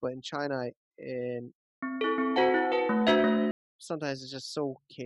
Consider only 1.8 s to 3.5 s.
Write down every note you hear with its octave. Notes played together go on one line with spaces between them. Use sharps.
C4
E4 A4
C4
F#4 C5 F#5 A5
E4
B4 F#5 A5
A3
D4 F#4 C5 E5
A3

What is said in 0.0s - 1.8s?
But in China, and